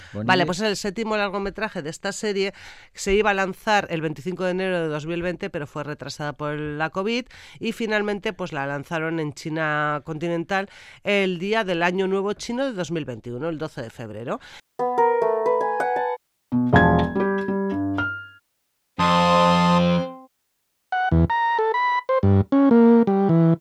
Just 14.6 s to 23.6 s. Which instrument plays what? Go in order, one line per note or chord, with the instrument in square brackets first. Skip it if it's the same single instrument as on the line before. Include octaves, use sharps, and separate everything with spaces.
[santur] B3
A#4
A3
B4
G#5
F#5
A5
[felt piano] B2
E1 F3 A5 G#6
G3 G4
G3
G2
F6
[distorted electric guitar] F2 [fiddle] C4 C5 [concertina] A5 C6 D#6
[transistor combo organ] F#5
E2
A#5
A4
B5
C5
G2
C#4
A#3
G3
E3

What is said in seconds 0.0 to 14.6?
Bonnie vale, pues es el séptimo largometraje de esta serie. Se iba a lanzar el 25 de enero de 2020, pero fue retrasada por la COVID y finalmente pues la lanzaron en China continental el día del Año Nuevo Chino de 2021, el 12 de febrero.